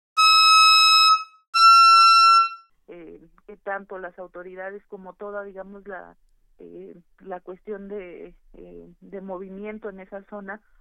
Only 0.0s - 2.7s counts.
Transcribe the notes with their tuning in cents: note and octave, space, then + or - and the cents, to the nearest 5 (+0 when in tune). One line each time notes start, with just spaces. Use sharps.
E6 -40
E6 +40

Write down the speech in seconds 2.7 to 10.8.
eh, que tanto las autoridades como toda digamos la eh, la cuestión de eh, de movimiento en esa zona